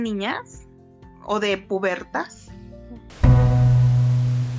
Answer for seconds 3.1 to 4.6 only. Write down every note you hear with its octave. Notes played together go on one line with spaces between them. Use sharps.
B2